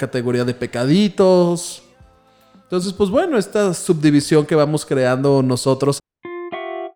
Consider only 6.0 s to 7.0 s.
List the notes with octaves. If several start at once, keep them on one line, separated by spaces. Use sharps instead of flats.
F4
F4 G4 E5 F#5 C#6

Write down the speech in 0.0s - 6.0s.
categoría de pecaditos. Entonces, pues bueno, esta subdivisión que vamos creando nosotros